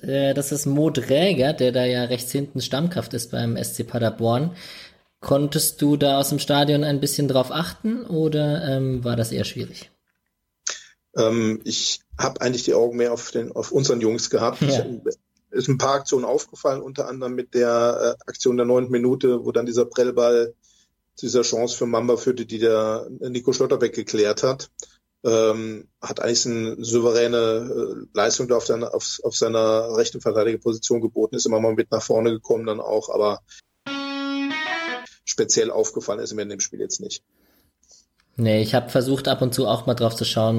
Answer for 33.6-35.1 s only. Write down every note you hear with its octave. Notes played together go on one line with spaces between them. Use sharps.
C#4
D#4
F#4
E4
B3